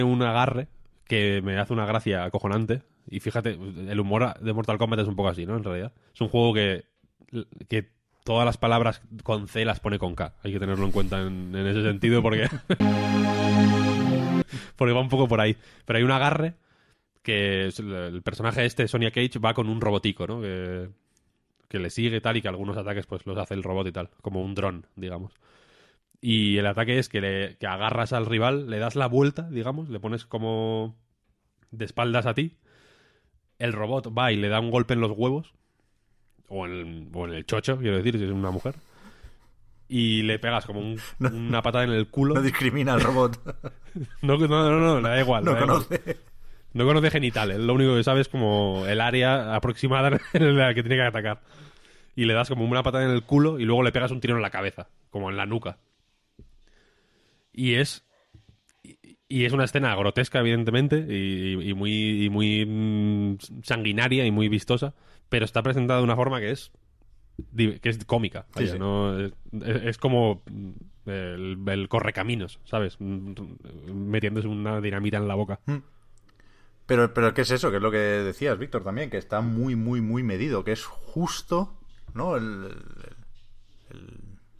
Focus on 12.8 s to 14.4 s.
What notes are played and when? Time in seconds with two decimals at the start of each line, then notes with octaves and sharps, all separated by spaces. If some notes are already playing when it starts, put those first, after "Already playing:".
Already playing: G#2 G#3 C4 G#5
13.12 D#5
13.90 C3 F3 C4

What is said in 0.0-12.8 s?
un agarre que me hace una gracia acojonante y fíjate el humor de Mortal Kombat es un poco así no en realidad es un juego que que todas las palabras con C las pone con K. Hay que tenerlo en cuenta en, ese sentido porque